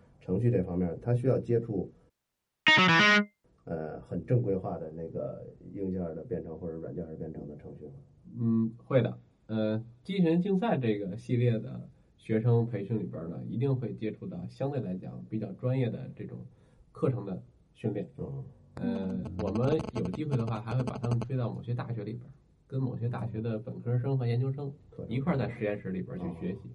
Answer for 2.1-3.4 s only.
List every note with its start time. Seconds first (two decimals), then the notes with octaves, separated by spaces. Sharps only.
2.68 D#4
2.78 F#3
2.89 E3
2.99 G#3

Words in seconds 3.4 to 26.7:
呃很正规化的那个硬件的编程或者软件的编程的程序吗？嗯，会的。呃，机器人竞赛这个系列的学生培训里边呢，一定会接触到相对来讲比较专业的这种课程的训练。呃，我们有机会的话，还会把他们推到某些大学里边，跟某些大学的本科生和研究生一块在实验室里边去学习。